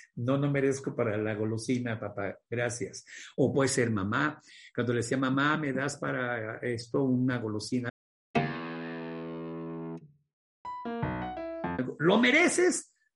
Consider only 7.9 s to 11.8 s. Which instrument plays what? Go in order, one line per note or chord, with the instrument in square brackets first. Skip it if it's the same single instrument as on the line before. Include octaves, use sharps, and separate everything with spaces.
[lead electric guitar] E2 [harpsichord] D3 A#3 G4
[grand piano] B5
A#3
B1
F#5
E4
F2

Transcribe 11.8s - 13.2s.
Algo? ¿Lo mereces?